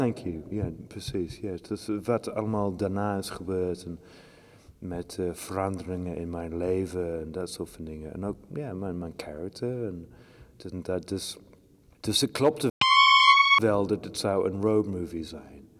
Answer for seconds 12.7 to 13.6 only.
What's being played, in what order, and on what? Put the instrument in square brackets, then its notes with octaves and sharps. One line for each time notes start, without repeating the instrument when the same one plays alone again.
[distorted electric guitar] C6 [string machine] C#6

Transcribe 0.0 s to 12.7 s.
thank you. Ja, yeah, precies. Yeah. Dus wat allemaal daarna is gebeurd en met veranderingen in mijn leven en dat soort van dingen. En ook ja, mijn, mijn en dit en dat. Dus, dus het klopte